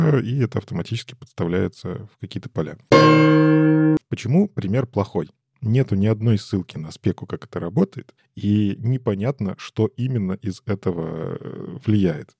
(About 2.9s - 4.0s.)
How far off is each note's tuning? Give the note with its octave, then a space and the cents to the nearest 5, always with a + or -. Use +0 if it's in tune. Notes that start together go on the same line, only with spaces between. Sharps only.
D#3 +5 C5 +35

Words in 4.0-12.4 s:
Почему пример плохой? Нету ни одной ссылки на спеку, как это работает, и непонятно, что именно из этого э, влияет.